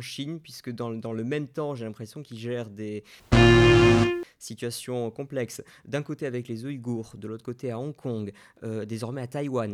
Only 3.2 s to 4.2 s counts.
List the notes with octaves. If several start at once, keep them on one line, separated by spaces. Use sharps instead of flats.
G#1 A#2 F4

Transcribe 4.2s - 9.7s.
situations complexes. D'un côté avec les Ouïghours, de l'autre côté à Hong Kong, euh, désormais à Taïwan.